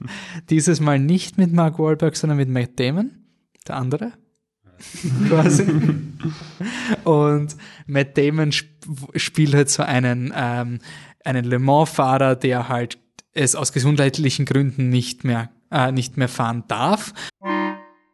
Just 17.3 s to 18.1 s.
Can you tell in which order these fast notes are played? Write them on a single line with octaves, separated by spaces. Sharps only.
G3 F4 D#4